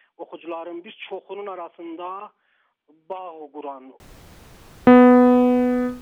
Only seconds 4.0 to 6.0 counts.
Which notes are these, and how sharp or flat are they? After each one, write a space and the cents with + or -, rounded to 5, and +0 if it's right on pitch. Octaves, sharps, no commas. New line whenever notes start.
B3 +10